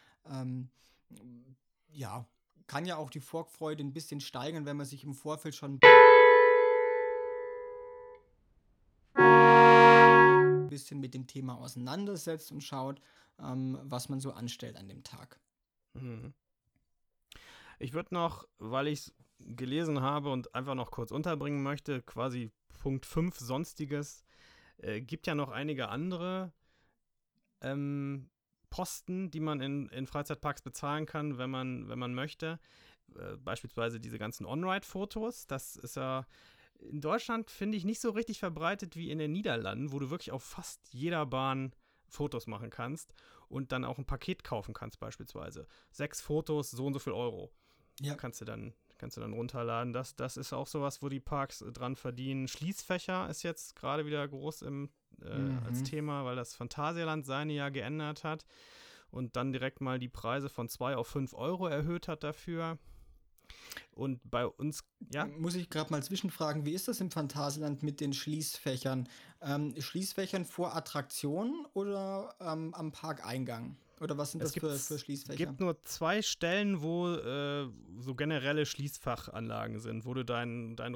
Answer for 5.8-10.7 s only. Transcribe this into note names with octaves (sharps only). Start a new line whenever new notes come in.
G#4 A4 B4
D3 A#3 C#4 F#4 A#5